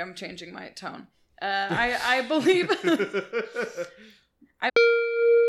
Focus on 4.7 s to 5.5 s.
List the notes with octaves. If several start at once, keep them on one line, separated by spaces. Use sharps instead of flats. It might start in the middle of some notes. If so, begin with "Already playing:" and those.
A#4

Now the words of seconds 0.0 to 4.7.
I'm changing my tone. Uh, I I believe. I